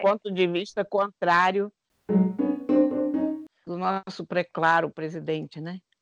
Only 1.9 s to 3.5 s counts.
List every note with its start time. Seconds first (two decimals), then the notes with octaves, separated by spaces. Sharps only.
2.09 F#3 G#3
2.39 B3 C#4
2.69 C4 D4
2.91 C4 D4
3.14 C#4 D#4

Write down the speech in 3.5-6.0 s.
do nosso preclaro presidente, né?